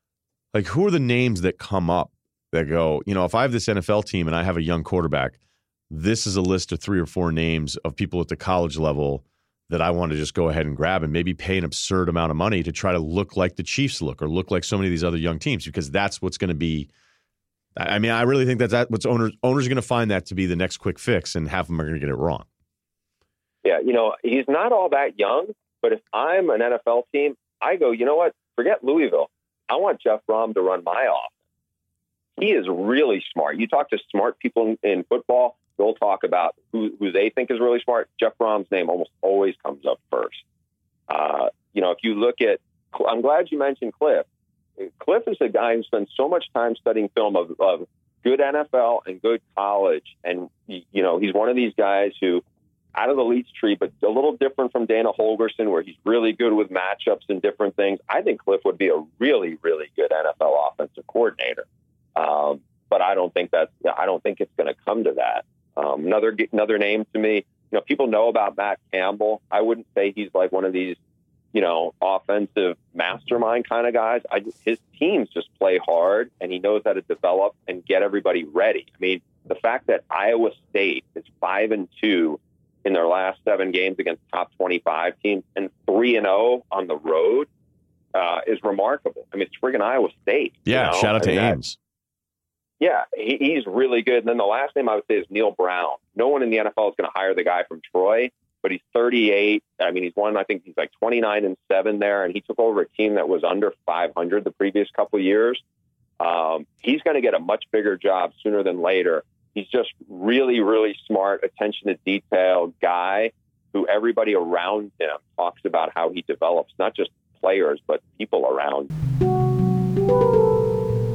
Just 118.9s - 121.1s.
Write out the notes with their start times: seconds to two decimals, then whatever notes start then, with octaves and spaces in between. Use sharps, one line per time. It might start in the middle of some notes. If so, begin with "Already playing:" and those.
Already playing: D#3
119.02 C3
119.21 G#3 F#4
119.40 C3
119.59 F#3
119.78 F#3
119.96 A3 G4
120.09 B4
120.14 A#2
120.21 A#4
120.33 F#3 A4
120.53 A#2
120.71 F#3
120.89 A#2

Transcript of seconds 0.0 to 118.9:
like who are the names that come up that go, you know, if I have this NFL team and I have a young quarterback, this is a list of three or four names of people at the college level that I want to just go ahead and grab and maybe pay an absurd amount of money to try to look like the Chiefs look or look like so many of these other young teams because that's what's going to be. I mean, I really think that's that what's owners owners are going to find that to be the next quick fix, and half of them are going to get it wrong. Yeah, you know, he's not all that young, but if I'm an NFL team, I go, you know what? Forget Louisville. I want Jeff Brohm to run my offense. He is really smart. You talk to smart people in, in football, they'll talk about who, who they think is really smart. Jeff Brohm's name almost always comes up first. Uh, you know, if you look at, I'm glad you mentioned Cliff. Cliff is a guy who spends so much time studying film of, of good NFL and good college. And, you know, he's one of these guys who out of the Leach tree, but a little different from Dana Holgorsen, where he's really good with matchups and different things. I think Cliff would be a really, really good NFL offensive coordinator. Um, but I don't think that's I don't think it's going to come to that. Um, another another name to me, you know, people know about Matt Campbell. I wouldn't say he's like one of these, you know, offensive mastermind kind of guys. I his teams just play hard, and he knows how to develop and get everybody ready. I mean, the fact that Iowa State is five and two in their last seven games against top 25 teams and 3 and 0 on the road uh, is remarkable. I mean, it's friggin' Iowa State. Yeah, you know? shout out to Ames. Yeah, he, he's really good. And then the last name I would say is Neal Brown. No one in the NFL is going to hire the guy from Troy, but he's 38. I mean, he's won, I think he's like 29 and 7 there, and he took over a team that was under 500 the previous couple years. Um, he's going to get a much bigger job sooner than later he's just really, really smart, attention to detail guy who everybody around him talks about how he develops not just players but people around